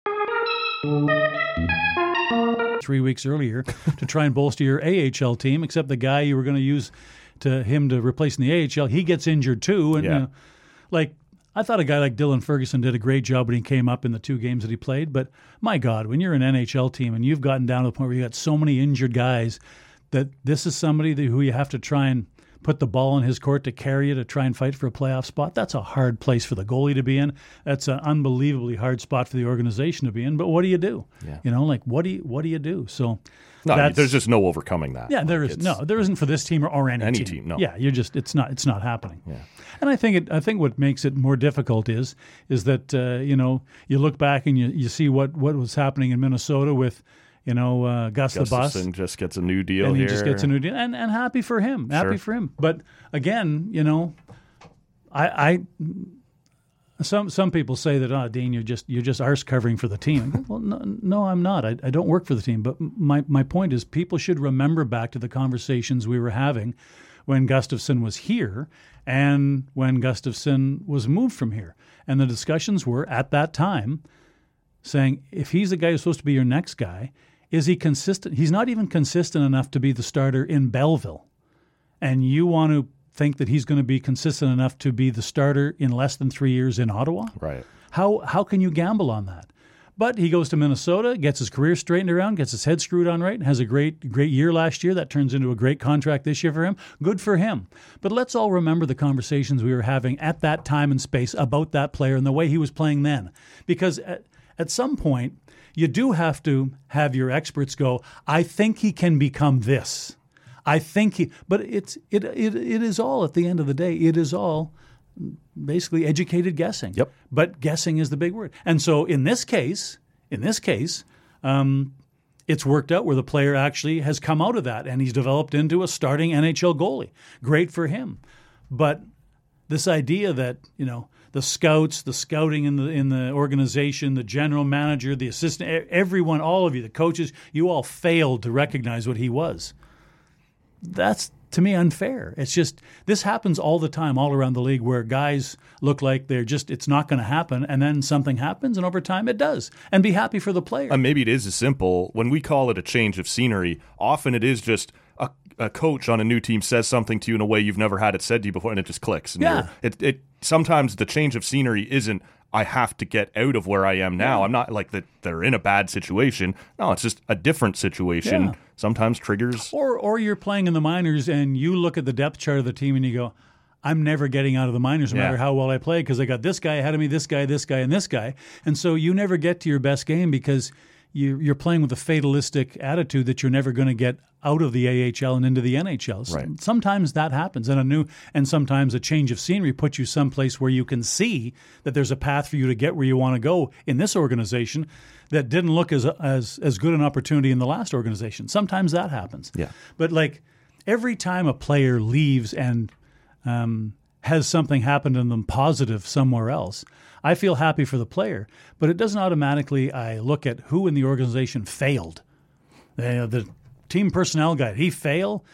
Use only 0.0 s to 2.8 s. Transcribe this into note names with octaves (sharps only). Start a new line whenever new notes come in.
G#4
A#4
E6
D3
D#5
E5
E2
G#5
F4
A#5
A#3
A#4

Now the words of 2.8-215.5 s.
three weeks earlier to try and bolster your AHL team, except the guy you were going to use to him to replace in the AHL, he gets injured too. And Yeah. you know, like I thought a guy like Dylan Ferguson did a great job when he came up in the two games that he played. But my God, when you're an NHL team and you've gotten down to the point where you got so many injured guys, that this is somebody that, who you have to try and put the ball in his court to carry you to try and fight for a playoff spot. That's a hard place for the goalie to be in. That's an unbelievably hard spot for the organization to be in. But what do you do? Yeah. You know, like what do you what do you do? So No, there's just no overcoming that. yeah, there Like, is no, there isn't for this team or, or any, Any team, no. Yeah, you're just it's not it's not happening. Yeah. And I think it I think what makes it more difficult is is that uh, you know you look back and you, you see what what was happening in Minnesota with you know uh, Gus the Bus. Gustavsson just gets a new deal And he here. just gets a new deal, and, and happy for him, happy Sure. for him. But again, you know, I, I some some people say that, oh, Dean, you're just you're just arse covering for the team. Well, no, no, I'm not. I, I don't work for the team. But my my point is, people should remember back to the conversations we were having when Gustavsson was here and when Gustavsson was moved from here, and the discussions were at that time saying if he's the guy who's supposed to be your next guy, is he consistent? He's not even consistent enough to be the starter in Belleville. And you want to think that he's going to be consistent enough to be the starter in less than three years in Ottawa? Right. How, how can you gamble on that? But he goes to Minnesota, gets his career straightened around, gets his head screwed on right, and has a great, great year last year. That turns into a great contract this year for him. Good for him. But let's all remember the conversations we were having at that time and space about that player and the way he was playing then. Because at, at some point, you do have to have your experts go, I think he can become this. I think he, but it's it, it it is all at the end of the day. It is all basically educated guessing. Yep. But guessing is the big word. And so in this case, in this case, um, it's worked out where the player actually has come out of that and he's developed into a starting NHL goalie. Great for him. But This idea that you know the scouts, the scouting in the in the organization, the general manager, the assistant, everyone, all of you, the coaches, you all failed to recognize what he was. That's to me unfair. It's just this happens all the time, all around the league, where guys look like they're just it's not going to happen, and then something happens, and over time it does, and be happy for the player. And maybe it is as simple. When we call it a change of scenery, often it is just a, a coach on a new team says something to you in a way you've never had it said to you before, and it just clicks. And Yeah. It, it sometimes the change of scenery isn't. I have to get out of where I am now. I'm not like that. They're in a bad situation. No, it's just a different situation. Yeah. Sometimes triggers. Or or you're playing in the minors and you look at the depth chart of the team and you go, I'm never getting out of the minors no Yeah. matter how well I play because I got this guy ahead of me, this guy, this guy, and this guy. And so you never get to your best game because you, you're playing with a fatalistic attitude that you're never going to get out of the AHL and into the NHL. S- Right. Sometimes that happens, and a new and sometimes a change of scenery puts you someplace where you can see that there's a path for you to get where you want to go in this organization that didn't look as as as good an opportunity in the last organization. Sometimes that happens. Yeah. But like every time a player leaves and um, has something happened in them positive somewhere else, I feel happy for the player. But it doesn't automatically. I look at who in the organization failed. The, uh, the team personnel guy, he fail?